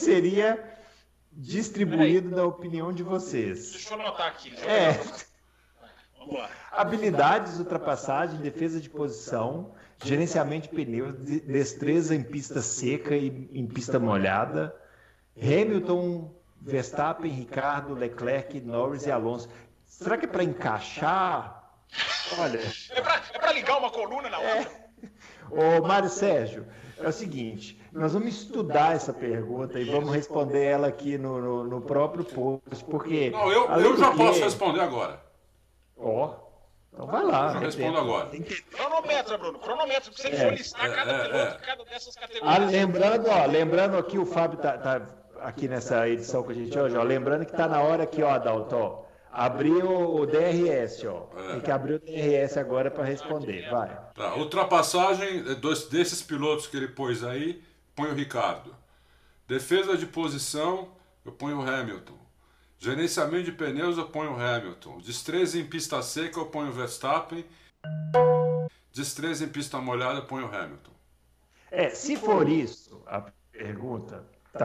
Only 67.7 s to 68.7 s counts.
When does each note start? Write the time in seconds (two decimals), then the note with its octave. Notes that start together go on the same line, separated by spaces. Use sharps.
67.84 D#3
68.14 D#3 B4 F#5 B5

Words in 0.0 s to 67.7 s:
seria distribuído na opinião de vocês. Deixa eu anotar aqui. É. Vamos lá. Habilidades, ultrapassagem, defesa de posição, gerenciamento de pneus, destreza em pista seca e em pista molhada. Hamilton, Verstappen, Ricardo, Leclerc, Norris e Alonso. Será que é para encaixar? Olha. É para é ligar uma coluna na outra? É. Ô, Mário Sérgio, é o seguinte, nós vamos estudar essa pergunta e vamos responder ela aqui no, no, no próprio post, porque... Não, eu, eu já que... posso responder agora. Ó, então vai lá. Eu respondo agora. Que... Cronometra, Bruno, cronometra, pra você é, listar é, cada é, piloto é. cada dessas categorias. Ah, lembrando, ó, lembrando aqui, o Fábio tá, tá aqui nessa edição que a gente hoje, ó, lembrando que tá na hora aqui, ó, Adalto, ó, Abriu o DRS, ó. É. Tem que abrir o DRS agora para responder. Vai. Tá, ultrapassagem desses pilotos que ele pôs aí, põe o Ricardo. Defesa de posição, eu ponho o Hamilton. Gerenciamento de pneus, eu ponho o Hamilton. Destreza em pista seca, eu ponho o Verstappen.